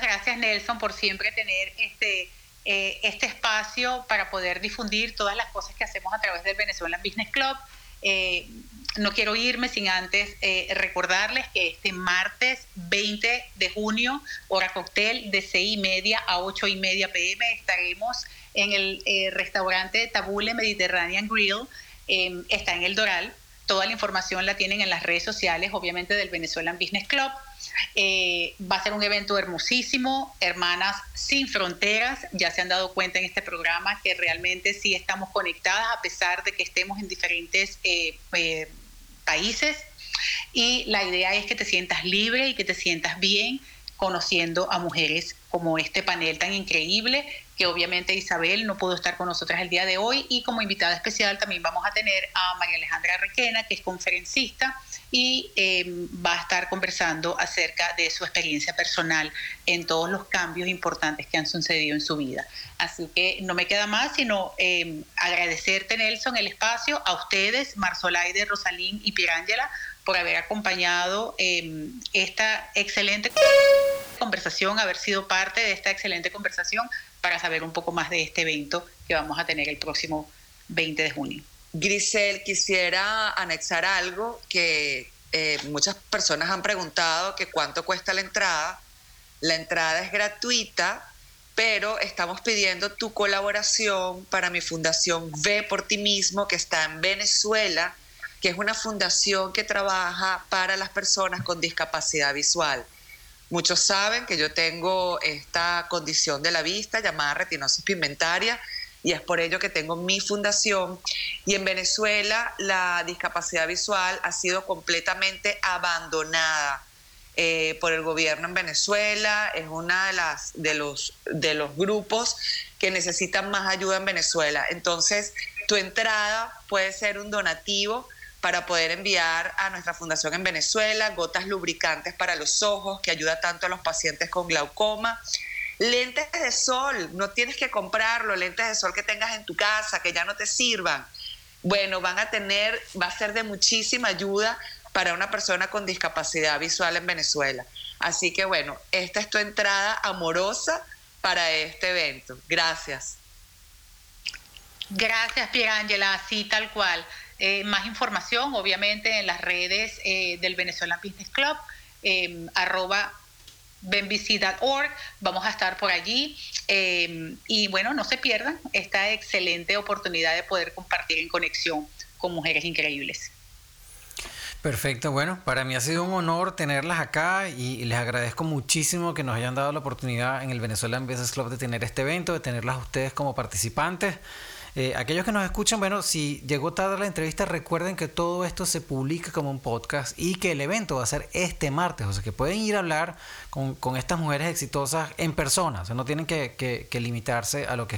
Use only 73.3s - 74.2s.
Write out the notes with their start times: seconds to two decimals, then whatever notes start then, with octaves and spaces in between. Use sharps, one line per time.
73.37 D#5
73.42 C#5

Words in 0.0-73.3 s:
gracias Nelson por siempre tener este, eh, este espacio para poder difundir todas las cosas que hacemos a través del Venezuelan Business Club. Eh, no quiero irme sin antes eh, recordarles que este martes 20 de junio, hora cóctel, de 6 y media a 8 y media pm, estaremos en el restaurante Tabule Mediterranean Grill Em, está en el Doral. Toda la información la tienen en las redes sociales, obviamente del Venezuelan Business Club. Eh, va a ser un evento hermosísimo, Hermanas sin Fronteras. Ya se han dado cuenta en este programa que realmente sí estamos conectadas a pesar de que estemos en diferentes eh, eh, países. Y la idea es que te sientas libre y que te sientas bien conociendo a mujeres como este panel tan increíble que obviamente Isabel no pudo estar con nosotras el día de hoy y como invitada especial también vamos a tener a María Alejandra Requena, que es conferencista y em, va a estar conversando acerca de su experiencia personal en todos los cambios importantes que han sucedido en su vida. Así que no me queda más sino eh, agradecerte Nelson el espacio, a ustedes, Marzolaide, Rosalín y Pirángela por haber acompañado em, esta excelente